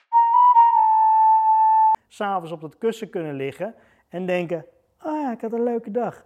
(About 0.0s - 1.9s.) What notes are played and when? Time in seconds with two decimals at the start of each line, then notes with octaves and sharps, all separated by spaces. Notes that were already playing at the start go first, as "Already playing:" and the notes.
0.13 A#5
0.33 B5
0.54 A#5
0.74 A5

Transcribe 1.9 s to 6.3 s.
s'avonds op dat kussen kunnen liggen en denken, ah ik had een leuke dag.